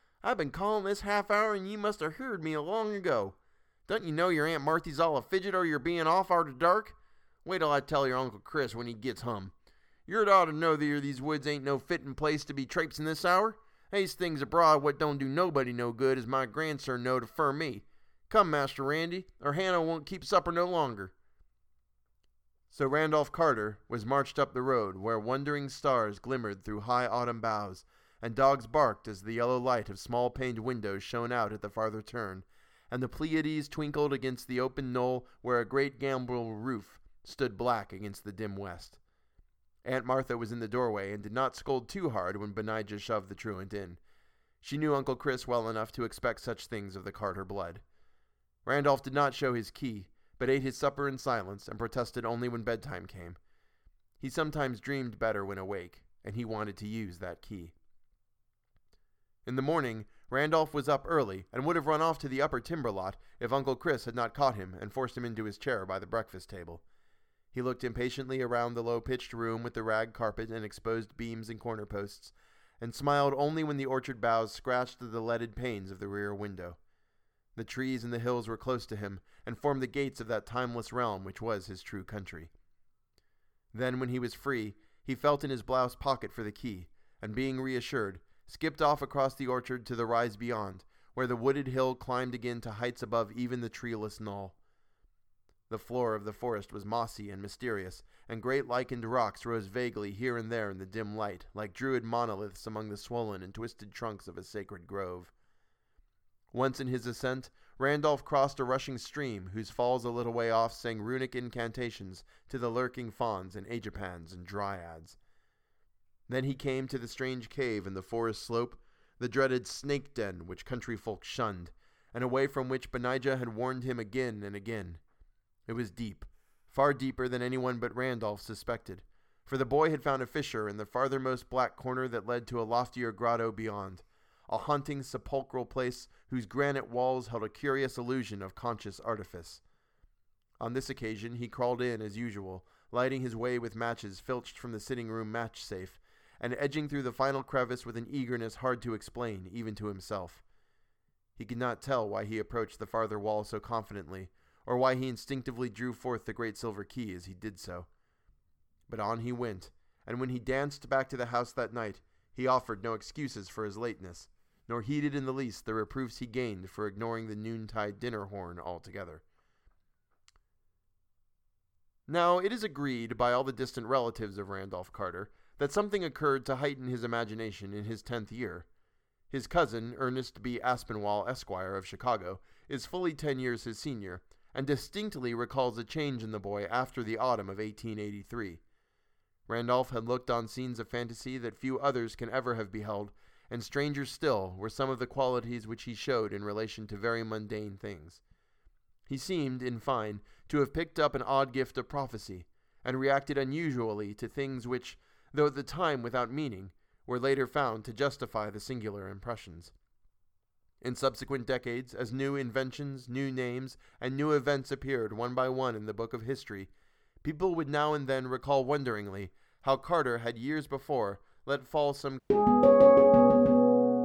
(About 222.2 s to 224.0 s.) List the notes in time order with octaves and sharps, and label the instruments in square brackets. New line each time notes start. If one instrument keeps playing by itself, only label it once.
[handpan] G#4
B3
C#5
C#5
G#4
B3
B3
B3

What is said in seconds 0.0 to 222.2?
I've been calling this half hour, and ye must have heard me long ago. Don't you know your Aunt Marthy's all a fidget or you're being off arter dark? Wait till I tell your Uncle Chris when he gets hum. You'd know that these woods ain't no fittin' place to be traipsin' this hour. They's things abroad what don't do nobody no good, as my grandson know to fur me. Come, Master Randy, or Hannah won't keep supper no longer. So Randolph Carter was marched up the road, where wondering stars glimmered through high autumn boughs, and dogs barked as the yellow light of small paned windows shone out at the farther turn, and the Pleiades twinkled against the open knoll where a great gambrel roof stood black against the dim west. Aunt Martha was in the doorway and did not scold too hard when Benijah shoved the truant in. She knew Uncle Chris well enough to expect such things of the Carter blood. Randolph did not show his key, but ate his supper in silence and protested only when bedtime came. He sometimes dreamed better when awake, and he wanted to use that key. In the morning, Randolph was up early and would have run off to the upper timber lot if Uncle Chris had not caught him and forced him into his chair by the breakfast table. He looked impatiently around the low pitched room with the rag carpet and exposed beams and corner posts, and smiled only when the orchard boughs scratched the leaded panes of the rear window. The trees and the hills were close to him, and formed the gates of that timeless realm which was his true country. Then, when he was free, he felt in his blouse pocket for the key, and being reassured, skipped off across the orchard to the rise beyond, where the wooded hill climbed again to heights above even the treeless knoll. The floor of the forest was mossy and mysterious, and great lichened rocks rose vaguely here and there in the dim light, like druid monoliths among the swollen and twisted trunks of a sacred grove. Once in his ascent, Randolph crossed a rushing stream whose falls a little way off sang runic incantations to the lurking fauns and aegipans and dryads. Then he came to the strange cave in the forest slope, the dreaded snake den which country folk shunned, and away from which Benijah had warned him again and again. It was deep, far deeper than anyone but Randolph suspected, for the boy had found a fissure in the farthermost black corner that led to a loftier grotto beyond a haunting sepulchral place whose granite walls held a curious illusion of conscious artifice. On this occasion he crawled in as usual, lighting his way with matches filched from the sitting room match safe, and edging through the final crevice with an eagerness hard to explain, even to himself. He could not tell why he approached the farther wall so confidently, or why he instinctively drew forth the great silver key as he did so. But on he went, and when he danced back to the house that night, he offered no excuses for his lateness nor heeded in the least the reproofs he gained for ignoring the noontide dinner horn altogether. Now, it is agreed by all the distant relatives of Randolph Carter that something occurred to heighten his imagination in his tenth year. His cousin, Ernest B. Aspinwall, Esquire, of Chicago, is fully ten years his senior, and distinctly recalls a change in the boy after the autumn of 1883. Randolph had looked on scenes of fantasy that few others can ever have beheld, and stranger still were some of the qualities which he showed in relation to very mundane things. He seemed, in fine, to have picked up an odd gift of prophecy, and reacted unusually to things which, though at the time without meaning, were later found to justify the singular impressions. In subsequent decades, as new inventions, new names, and new events appeared one by one in the book of history, people would now and then recall wonderingly how Carter had years before let fall some